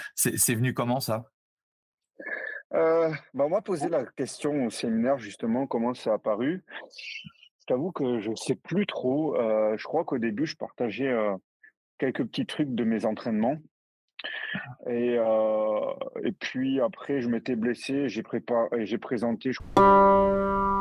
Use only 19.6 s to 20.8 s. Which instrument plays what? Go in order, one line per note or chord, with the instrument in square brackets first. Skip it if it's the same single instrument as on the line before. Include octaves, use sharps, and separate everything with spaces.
[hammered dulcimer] G3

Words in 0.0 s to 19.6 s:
C'est venu comment ça? Euh, bah Moi, poser la question au séminaire, justement, comment ça a apparu. T'avoue que je ne sais plus trop. Euh, je crois qu'au début, je partageais euh, quelques petits trucs de mes entraînements. Et, euh, et puis après, je m'étais blessé. J'ai présenté, je